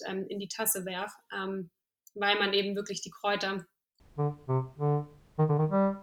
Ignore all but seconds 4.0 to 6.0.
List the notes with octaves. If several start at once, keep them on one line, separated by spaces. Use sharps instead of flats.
D3
C3
D3
D#3
D3
D#3
G3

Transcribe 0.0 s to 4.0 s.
ähm, in die Tasse werf, ähm, weil man eben wirklich die Kräuter